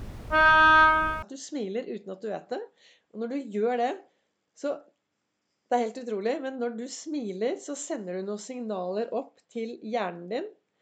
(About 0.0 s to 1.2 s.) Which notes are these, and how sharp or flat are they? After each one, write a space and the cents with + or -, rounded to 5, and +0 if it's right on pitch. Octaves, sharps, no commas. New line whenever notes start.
D#4 +15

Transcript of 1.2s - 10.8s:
at du smiler uten at du vet det. Og når du gjør det, så Det er helt utrolig, men når du smiler, så sender du noen signaler opp til hjernen din.